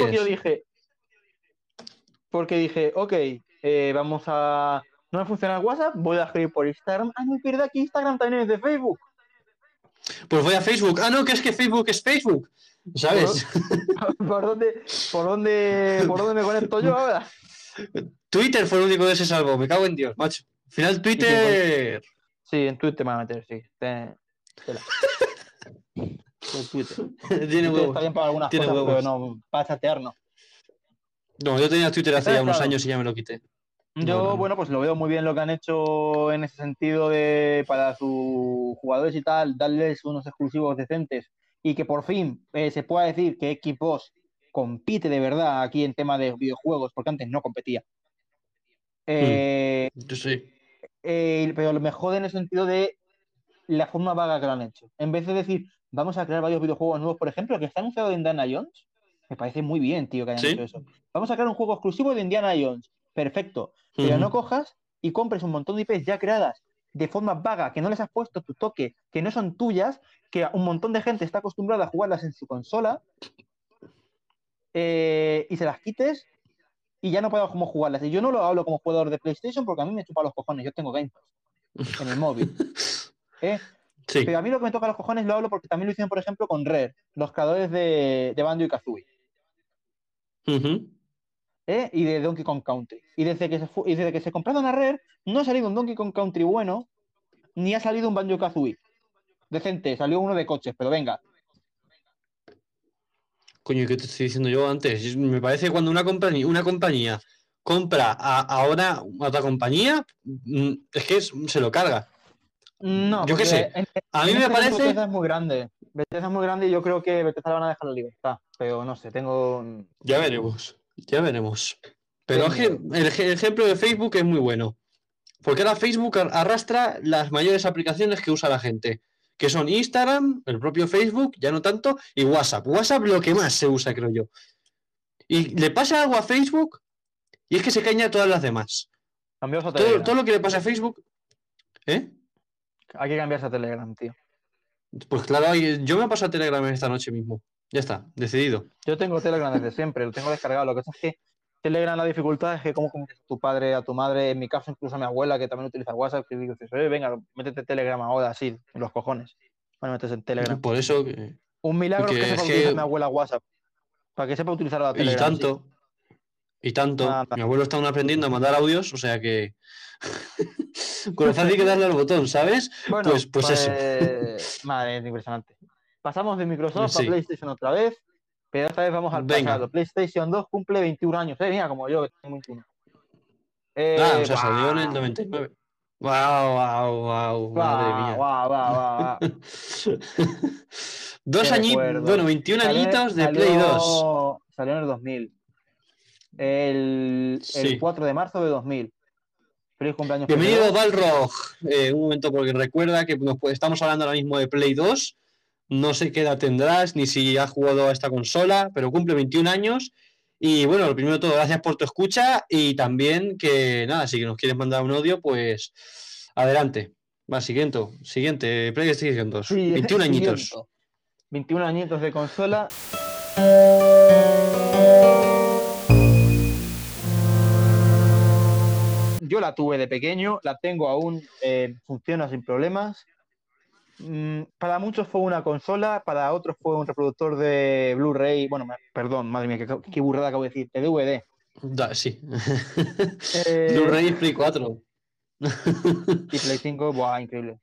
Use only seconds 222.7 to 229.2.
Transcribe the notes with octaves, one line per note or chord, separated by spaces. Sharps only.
E5
G3
D5
F#3
B3
G3
A#3
A#3
A#1 A#2 D#7
A2 F3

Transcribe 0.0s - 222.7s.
Porque dije, porque dije, ok, eh, vamos a. No me funciona WhatsApp, voy a escribir por Instagram. Ah, no, pierda aquí Instagram también es de Facebook. Pues voy a Facebook. Ah, no, que es que Facebook es Facebook. ¿Sabes? ¿Por, dónde, por, dónde, ¿Por dónde me conecto yo ahora? Twitter fue el único que se salvó. Me cago en Dios, macho. Al final, Twitter. Sí, en Twitter me va a meter, sí. Tiene huevos. Está bien para algunas Tiene cosas, pero no, para chatear no. No, yo tenía Twitter hace ya unos años y ya me lo quité. Yo, bueno, pues lo veo muy bien lo que han hecho en ese sentido de para sus jugadores y tal, darles unos exclusivos decentes y que por fin eh, se pueda decir que Xbox compite de verdad aquí en tema de videojuegos, porque antes no competía. Eh, mm, sí. Eh, pero lo mejor en el sentido de la forma vaga que lo han hecho. En vez de decir, vamos a crear varios videojuegos nuevos, por ejemplo, que está anunciado de Indiana Jones, me parece muy bien, tío, que hayan hecho eso. Vamos a crear un juego exclusivo de Indiana Jones. Perfecto. Pero no cojas y compres un montón de IPs ya creadas de forma vaga, que no les has puesto tu toque, que no son tuyas, que un montón de gente está acostumbrada a jugarlas en su consola, eh, y se las quites y ya no puedo como jugarlas. Y yo no lo hablo como jugador de PlayStation porque a mí me chupa los cojones, yo tengo Game Pass en el móvil. ¿eh? Pero a mí lo que me toca los cojones lo hablo porque también lo hicieron, por ejemplo, con Rare, los creadores de, de Banjo y Kazooie. ¿eh? y de Donkey Kong Country. Y desde que se, y desde que se compraron a Rare, no ha salido un Donkey Kong Country bueno, ni ha salido un Banjo Kazooie. Decente, salió uno de coches, pero venga. Coño, ¿qué te estoy diciendo yo antes? Me parece que cuando una compañía, una compañía compra a, ahora otra compañía, mm, es que se lo carga. No, yo qué sé. a mí me este parece. Bethesda es muy grande. Bethesda es muy grande y yo creo que Bethesda van a dejar la libertad. Pero no sé, tengo. Ya veremos. Ya veremos. Pero el, ejemplo de Facebook es muy bueno. Porque ahora Facebook ar- arrastra las mayores aplicaciones que usa la gente, que son Instagram, el propio Facebook, ya no tanto, y WhatsApp. WhatsApp lo que más se usa, creo yo. Y le pasa algo a Facebook y es que se caña a todas las demás. Cambiaos a Todo, Telegram. todo lo que le pasa a Facebook, ¿eh? Hay que cambiarse a Telegram, tío. Pues claro, yo me paso a Telegram esta noche mismo. Ya está, decidido. Yo tengo Telegram desde siempre, lo tengo descargado. Lo que pasa es que Telegram la dificultad es que como comunicas a tu padre, a tu madre, en mi caso incluso a mi abuela que también utiliza WhatsApp, que digo, "Oye, venga, métete Telegram ahora, así, en los cojones. Bueno, metes en Telegram. Por eso, que- Un milagro que que, sepa es que- utilizar mi abuela WhatsApp. Para que sepa utilizar la y Telegram. tanto, y tanto. Mi abuelo está aún aprendiendo a mandar audios, o sea que. Con lo fácil que darle al botón, ¿sabes? Bueno, Pues- pues eso. Madre, es impresionante. Pasamos de Microsoft Sí. a PlayStation otra vez, pero esta vez vamos al Venga. pasado. PlayStation 2 cumple 21 años. Eh, mira, como yo, que tengo 21. Eh, Ah, o sea, guau, salió en el 99. Wow, wow, wow, madre guau, mía. guau, guau, guau. Dos añitos, bueno, 21 Salió- añitos de salió- Play 2. Salió en el 2000. El, Sí. el 4 de marzo de 2000. Feliz cumpleaños. Bienvenido. Balrog. Eh, un momento, porque recuerda que nos estamos hablando ahora mismo de Play 2. No sé qué edad tendrás, ni si has jugado a esta consola, pero cumple 21 años. Y bueno, lo primero de todo, gracias por tu escucha y también que nada, si nos quieres mandar un audio, pues adelante. Va, siguiente, siguiente, PlayStation 2. Sí, 21 añitos. siguiente. 21 añitos de consola.